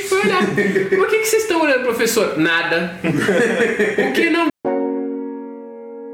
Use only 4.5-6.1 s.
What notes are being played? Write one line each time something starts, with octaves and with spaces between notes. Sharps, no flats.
A#3 C#4 F#4 C#5 F#5 A#5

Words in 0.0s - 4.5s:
foi olhar. Por que, que vocês estão olhando, professor? Nada. O que não?